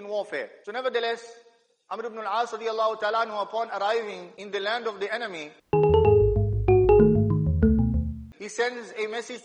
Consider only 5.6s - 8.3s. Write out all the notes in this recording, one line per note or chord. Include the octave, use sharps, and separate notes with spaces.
D#3 G#4
G#4
E2 A4
G#2 G#4
A1
G#2
A1
G#2 F#4
A1 G#4
D#3 A3
G#2
D#3
E2
C#2 A3
B2
D#2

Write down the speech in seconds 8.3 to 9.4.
he sends a message